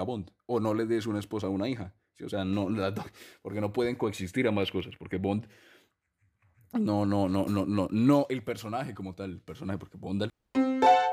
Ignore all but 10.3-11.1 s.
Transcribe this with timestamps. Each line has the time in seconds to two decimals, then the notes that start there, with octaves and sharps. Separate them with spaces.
10.55 C4
10.82 A4 C5 F#5